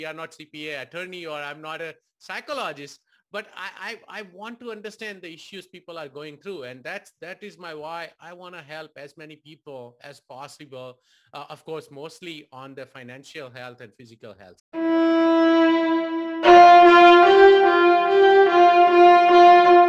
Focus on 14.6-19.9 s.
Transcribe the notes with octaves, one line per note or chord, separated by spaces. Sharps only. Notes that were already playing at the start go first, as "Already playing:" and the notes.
E4
F4
F4
G4
F4
G4
F4
F4
F4